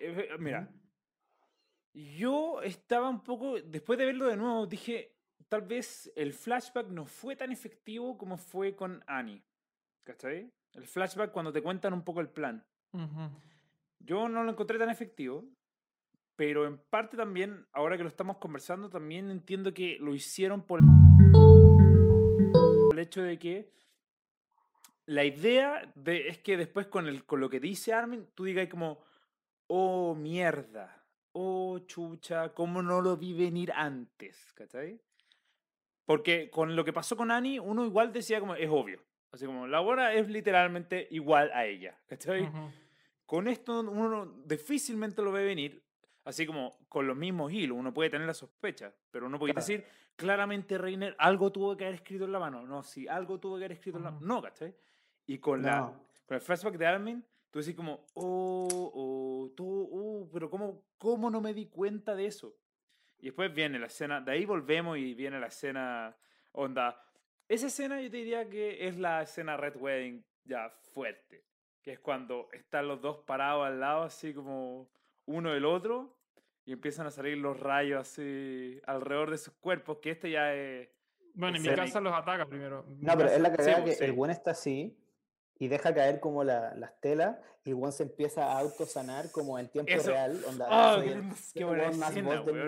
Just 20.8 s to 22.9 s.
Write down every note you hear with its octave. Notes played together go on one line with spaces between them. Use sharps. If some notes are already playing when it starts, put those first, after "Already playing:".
Already playing: D3 A3
F#2
F#2
G3
D3 A4
F#2
F#2
G3
E3
G2
G2
G3
E3 B4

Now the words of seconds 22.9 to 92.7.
el hecho de que la idea de, es que después con, el, con lo que dice Armin, tú digas como, oh mierda, oh chucha, ¿cómo no lo vi venir antes? ¿Cachai? Porque con lo que pasó con Annie, uno igual decía como, es obvio. Así como, la buena es literalmente igual a ella. ¿Cachai? Ujú. Con esto uno difícilmente lo ve venir, así como con los mismos hilos, uno puede tener la sospecha, pero uno puede Claro. decir, claramente Reiner algo tuvo que haber escrito en la mano. No, sí, algo tuvo que haber escrito en la mano. No, ¿cachai? Y con, la, No. con el flashback de Armin, tú decís como, oh, oh, tú, oh, pero ¿cómo, ¿cómo no me di cuenta de eso? Y después viene la escena, de ahí volvemos y viene la escena, onda. Esa escena yo te diría que es la escena Red Wedding ya fuerte, que es cuando están los dos parados al lado, así como uno del otro, y empiezan a salir los rayos así alrededor de sus cuerpos, que este ya es... Bueno, en mi casa los ataca primero. No, pero es la cagada po, que sí. el buen está así y deja caer como la- las telas y buen se empieza a autosanar como en tiempo Eso. real. Onda, ¡Ah, soy qué- el, qué buena más escena, voz del weón!